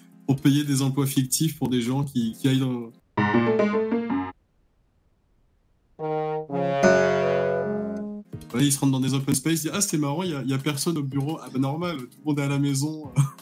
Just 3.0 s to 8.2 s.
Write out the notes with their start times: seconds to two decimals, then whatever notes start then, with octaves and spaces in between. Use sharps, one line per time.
3.17 G#2
3.34 A#2
3.46 A3
3.59 G#3
3.73 A3
3.91 A#3
4.10 F#2
5.99 D#3 A#4
6.51 C#3 F3
6.83 F#2 C#5
7.21 B4
7.65 G#3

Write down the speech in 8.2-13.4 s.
ils se rendent dans des open space, ils disent Ah, c'est marrant, il n'y a, a, personne au bureau. Ah, ben normal, tout le monde est à la maison